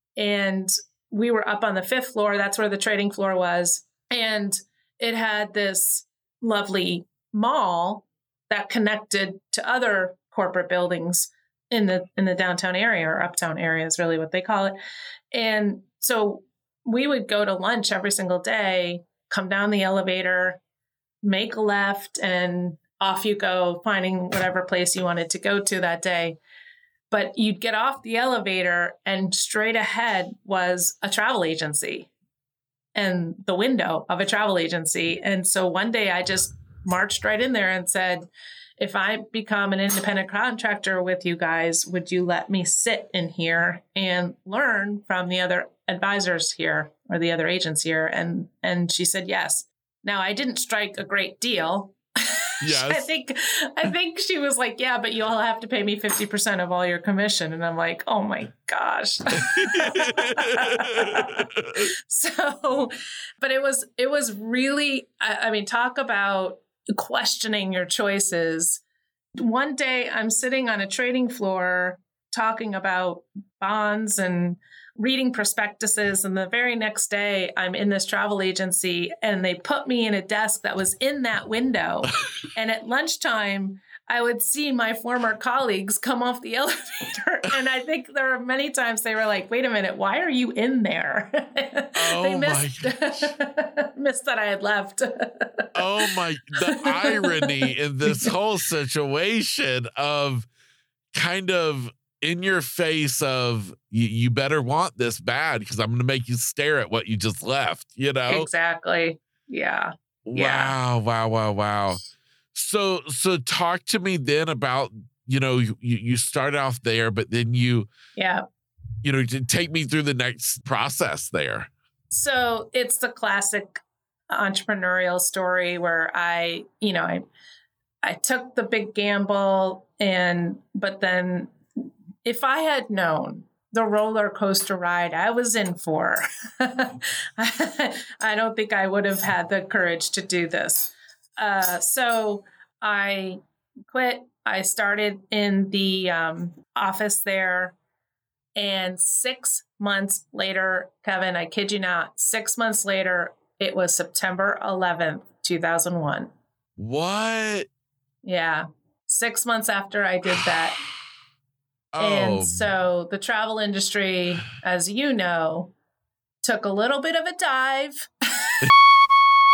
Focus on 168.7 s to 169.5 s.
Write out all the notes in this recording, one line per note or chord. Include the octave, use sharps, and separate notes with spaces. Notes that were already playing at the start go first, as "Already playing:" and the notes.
Already playing: C#6
C#6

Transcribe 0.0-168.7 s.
And we were up on the fifth floor. That's where the trading floor was. And it had this lovely mall that connected to other corporate buildings in the in the downtown area or uptown area is really what they call it. And so we would go to lunch every single day, come down the elevator, make a left, and off you go, finding whatever place you wanted to go to that day. But you'd get off the elevator, and straight ahead was a travel agency and the window of a travel agency. And so one day I just marched right in there and said, if I become an independent contractor with you guys, would you let me sit in here and learn from the other advisors here or the other agents here? And and she said yes. Now I didn't strike a great deal. Yes. I think I think she was like, Yeah, but you'll have to pay me 50% of all your commission. And I'm like, oh my gosh. so but it was it was really I, I mean, talk about questioning your choices. One day I'm sitting on a trading floor talking about bonds and reading prospectuses. And the very next day, I'm in this travel agency and they put me in a desk that was in that window. and at lunchtime, I would see my former colleagues come off the elevator. and I think there are many times they were like, wait a minute, why are you in there? Oh they missed, missed that I had left. oh my the irony in this whole situation of kind of in your face of you, you better want this bad because I'm going to make you stare at what you just left, you know? exactly. Yeah. Yeah. Wow, wow, wow, wow. So so talk to me then about, you know, you you start off there but then you Yeah. you know, to take me through the next process there. So it's the classic entrepreneurial story where I, you know, I I took the big gamble and but then if I had known the roller coaster ride I was in for, I don't think I would have had the courage to do this. Uh, so I quit. I started in the um, office there. And six months later, Kevin, I kid you not, six months later, it was September 11th, 2001. What? Yeah. Six months after I did that. Oh, And so the travel industry, as you know, took a little bit of a dive.